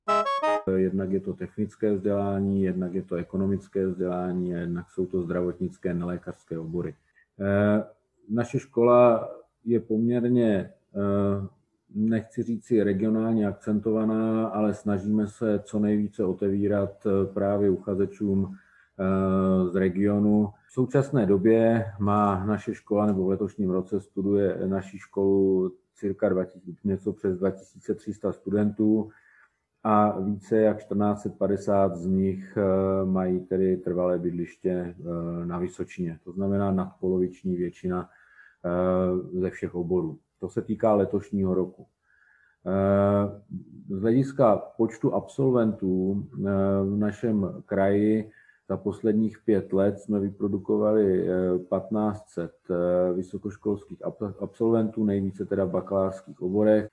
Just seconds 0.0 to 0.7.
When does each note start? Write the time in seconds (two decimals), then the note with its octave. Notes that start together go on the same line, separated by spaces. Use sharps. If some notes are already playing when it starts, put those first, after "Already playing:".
0.08 G#3 E5 E6
0.25 C#5 C#6
0.42 D#4 G#4 D#5 D#6